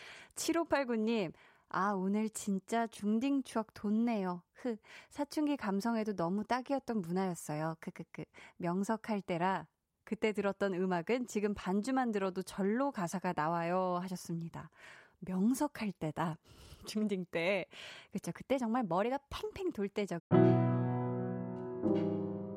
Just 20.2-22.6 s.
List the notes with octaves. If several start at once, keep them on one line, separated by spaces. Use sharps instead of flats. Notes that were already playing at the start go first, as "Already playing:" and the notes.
B2 F#3 B3 E4
G#2 E3 G3